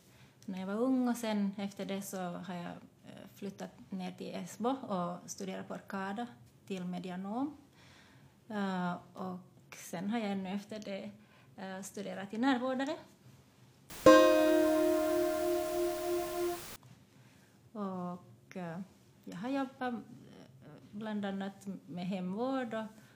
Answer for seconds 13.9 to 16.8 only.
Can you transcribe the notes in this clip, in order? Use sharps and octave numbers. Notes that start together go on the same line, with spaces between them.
D#4 F4 C5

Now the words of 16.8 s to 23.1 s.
Och jag har jobbat bland annat med hemvård och,